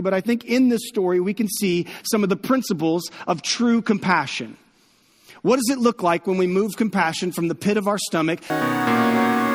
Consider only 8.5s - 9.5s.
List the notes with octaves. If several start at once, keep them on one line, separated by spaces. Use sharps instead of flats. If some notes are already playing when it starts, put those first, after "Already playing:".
Already playing: D#3 C#4 D#4 F#4 C#5 F#5
B2 B3
A#2 A#3
C#4 F#4 C#5 F#5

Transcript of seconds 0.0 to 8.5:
But I think in this story, we can see some of the principles of true compassion. What does it look like when we move compassion from the pit of our stomach